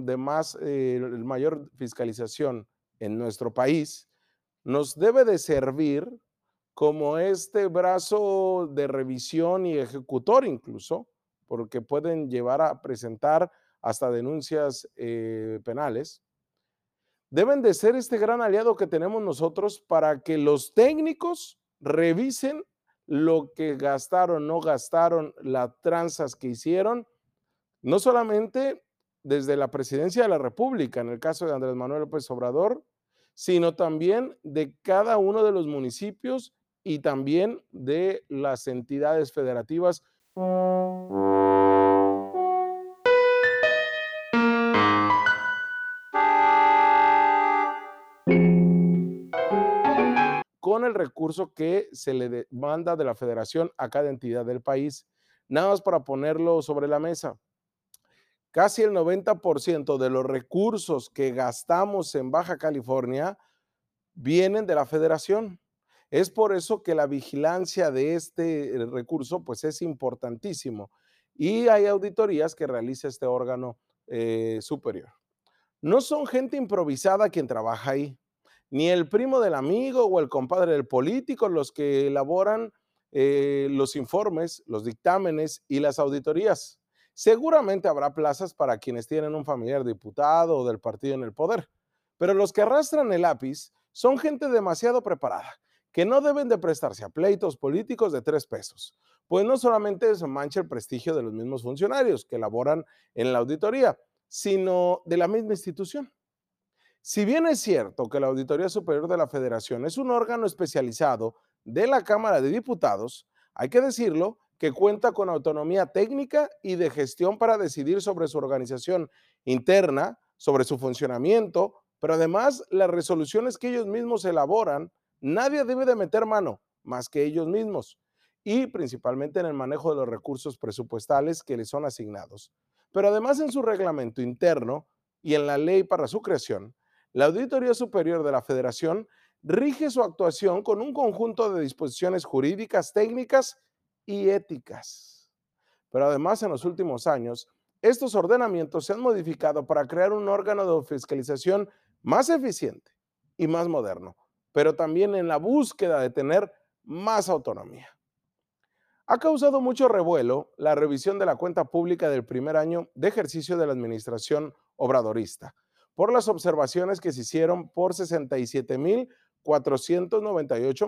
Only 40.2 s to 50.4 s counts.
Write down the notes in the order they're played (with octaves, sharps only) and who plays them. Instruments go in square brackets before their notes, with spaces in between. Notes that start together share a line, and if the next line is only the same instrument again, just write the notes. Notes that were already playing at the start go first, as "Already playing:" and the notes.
[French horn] F#3
G2
F#4
[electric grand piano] B4
A6
D#5
A#3
G#2
B5
F#6
[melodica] D4 G4 G#4
[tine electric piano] F3 C4 F#4 G#4 C#7
[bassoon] E3 [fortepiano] C5 F#5
[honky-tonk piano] G3 [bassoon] G#4
[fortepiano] C#4 [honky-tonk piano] D5 G#5 A5
[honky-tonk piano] B3 G#4 D7 [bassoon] F#4
[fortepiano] D3 G5 G#5